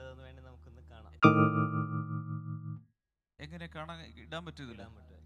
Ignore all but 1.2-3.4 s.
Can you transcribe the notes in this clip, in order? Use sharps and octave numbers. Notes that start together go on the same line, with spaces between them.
A2 D#3 D6 D#6 F6